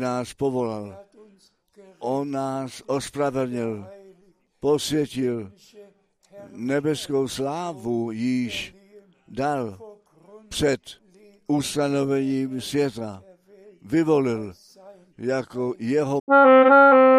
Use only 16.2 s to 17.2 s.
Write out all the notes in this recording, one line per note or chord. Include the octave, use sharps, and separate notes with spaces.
C#4
C4
C4
C#4
C4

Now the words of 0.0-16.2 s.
nás povolal, on nás ospravedlnil, posvětil, nebeskou slávu již dal před ustanovením světa. Vyvolil jako jeho